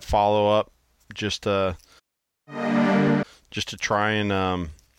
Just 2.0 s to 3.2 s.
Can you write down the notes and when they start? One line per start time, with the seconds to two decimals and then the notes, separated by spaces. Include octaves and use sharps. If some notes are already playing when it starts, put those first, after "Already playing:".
2.47 D3 G3 A#3 D4 D#5